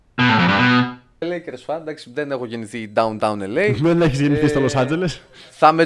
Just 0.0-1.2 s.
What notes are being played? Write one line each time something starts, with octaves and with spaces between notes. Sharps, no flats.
B2
A2
F2
G2
B2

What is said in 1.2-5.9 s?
Lakers fan, εντάξει δεν έχω γεννηθεί downtown LA. Δεν έχεις γεννηθεί Ε, στο Los Angeles. Θα με